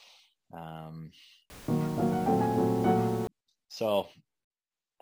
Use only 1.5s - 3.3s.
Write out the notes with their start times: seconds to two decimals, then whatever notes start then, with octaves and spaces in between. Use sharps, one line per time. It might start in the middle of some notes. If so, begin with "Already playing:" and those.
1.68 D#3 F#3 A#3
1.97 D#3 F#3 A#3 F5
2.12 F#5
2.26 A#2 F#3 A3 C4 G5
2.40 G#5
2.56 A#2 F#3 A3 C4
2.84 A#2 F#3 A3 F#5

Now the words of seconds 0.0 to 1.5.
um,